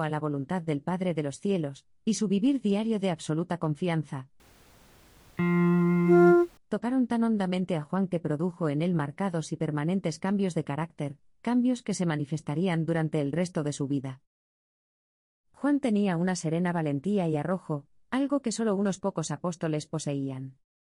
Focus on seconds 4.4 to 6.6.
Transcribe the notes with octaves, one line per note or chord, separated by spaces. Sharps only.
F3
F4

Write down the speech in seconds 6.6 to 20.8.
tocaron tan hondamente a Juan que produjo en él marcados y permanentes cambios de carácter, cambios que se manifestarían durante el resto de su vida. Juan tenía una serena valentía y arrojo, algo que solo unos pocos apóstoles poseían.